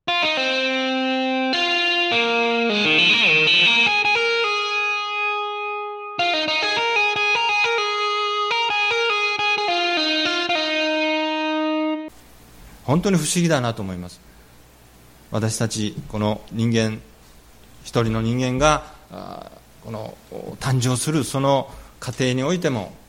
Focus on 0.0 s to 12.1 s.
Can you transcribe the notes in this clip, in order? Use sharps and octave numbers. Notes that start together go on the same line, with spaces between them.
F4
D#4
C4
F4
A#3
G#3
D#3
F3
G#3
A#3
D#3
F3
A#3
G#4
G#4
A#4
G#4
F4
D#4
D#4
G#4
A#4
G#4
G#4
A#4
G#4
A#4
G#4
A#4
G#4
A#4
G#4
G#4
G#4
F4
D#4
F4
F4
D#4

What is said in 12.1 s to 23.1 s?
本当に不思議だなと思います。私たちこの人間一人の人間がこの誕生するその過程においても